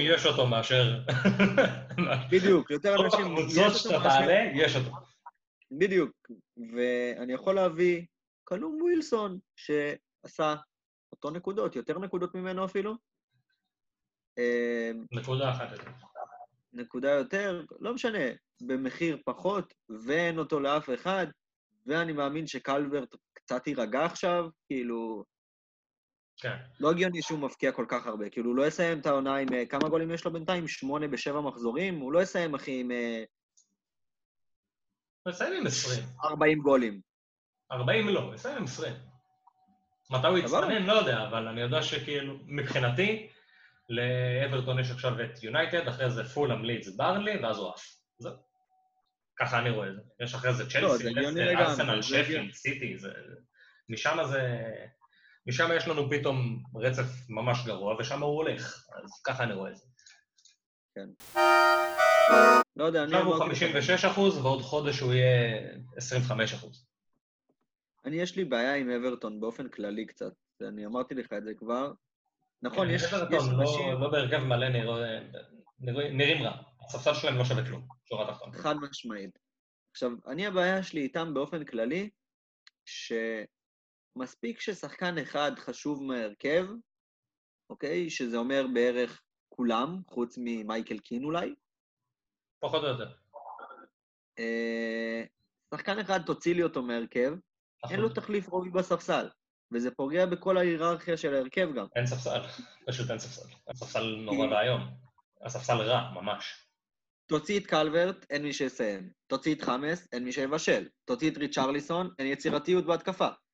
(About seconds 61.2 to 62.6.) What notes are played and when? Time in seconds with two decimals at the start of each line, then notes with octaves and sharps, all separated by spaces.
61.36 F4 D#5 G5 A#5
61.98 D#5 E5 F#5 D6
62.30 A3 B3 D#4 F#4 A#4 D#6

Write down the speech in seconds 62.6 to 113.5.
לא יודע, אני עכשיו הוא אמרתי לך, 56 אחוז, ועוד חודש הוא יהיה 25 אחוז. אני, יש לי בעיה עם אברטון באופן כללי קצת, אני אמרתי לך את זה כבר. נכון, יש יש אברטון אנשים... לא- לא בהרכב מלא נראים רע. הספסל שלהם לא שווה כלום, שורה תחתונה. חד משמעית. עכשיו, אני הבעיה שלי איתם באופן כללי, שמספיק ששחקן אחד חשוב מההרכב, אוקיי? שזה אומר בערך כולם, חוץ ממייקל קין אולי. פחות או יותר. אה, שחקן אחד, תוציא לי אותו מההרכב, אין לו תחליף רובי בספסל, וזה פוגע בכל ההיררכיה של ההרכב גם. אין ספסל, פשוט אין ספסל. הספסל נורא ואיום. הספסל רע, ממש. תוציא את קלברט, אין מי שיסיים. תוציא את חמאס, אין מי שיבשל. תוציא את ריצ'רליסון, אין יצירתיות בהתקפה.